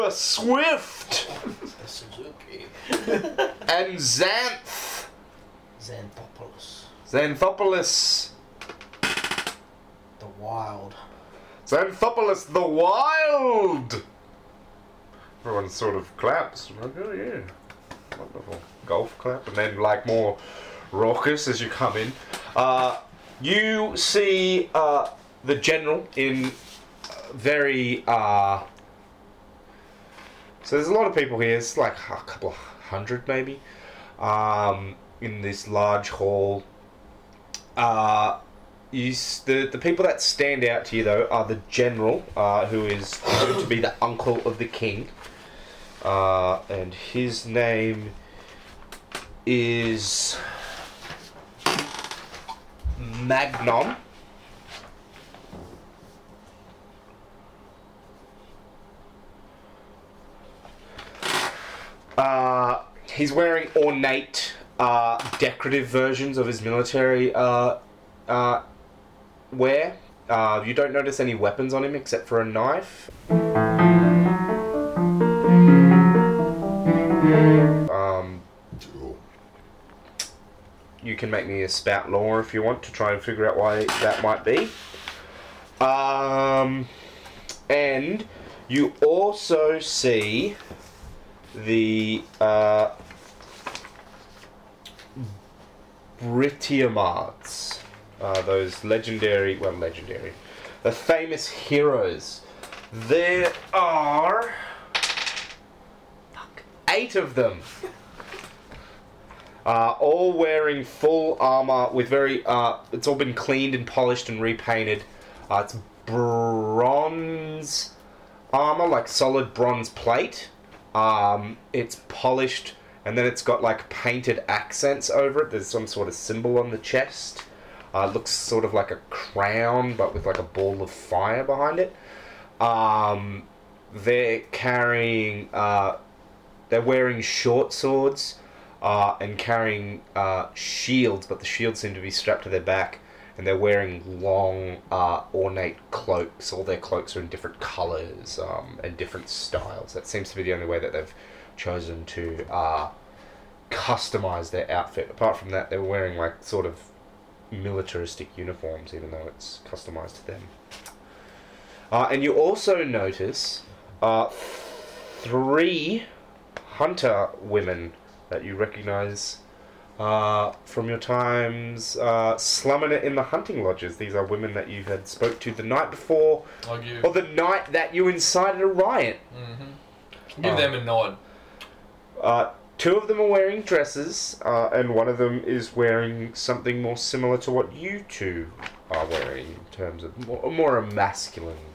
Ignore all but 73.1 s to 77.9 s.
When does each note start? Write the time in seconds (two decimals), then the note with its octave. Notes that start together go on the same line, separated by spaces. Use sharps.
73.30 E3 A3
73.55 A2
73.66 E3
73.79 F3
74.02 D4
74.26 F#3
74.48 A3
74.73 D4
74.96 F3
75.21 A#3
75.44 F3 A#3
75.67 C#3
75.91 F#3
76.15 A#3
76.38 E3
76.62 G3
76.86 E3 D4
77.10 F#3
77.21 D#3
77.33 A3
77.57 D4